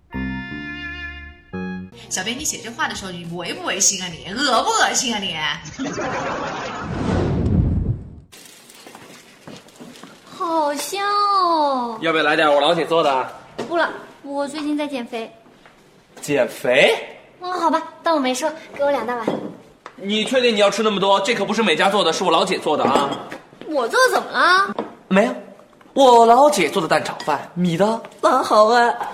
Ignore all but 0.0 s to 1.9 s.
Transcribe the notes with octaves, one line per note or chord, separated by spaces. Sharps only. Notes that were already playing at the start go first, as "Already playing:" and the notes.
C2 F4 A#5
D2
F#2 G#5